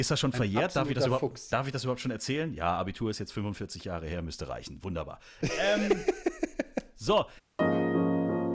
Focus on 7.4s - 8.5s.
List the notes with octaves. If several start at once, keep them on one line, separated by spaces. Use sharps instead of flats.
G#2 F3 A#3 C#4 D#5
G#2 F3 A#3 C#4
F3 A#3 C#4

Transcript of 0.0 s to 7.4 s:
Ist das schon ein verjährt? Darf ich das, überhaupt, darf ich das überhaupt schon erzählen? Ja, Abitur ist jetzt 45 Jahre her, müsste reichen. Wunderbar. ähm, so,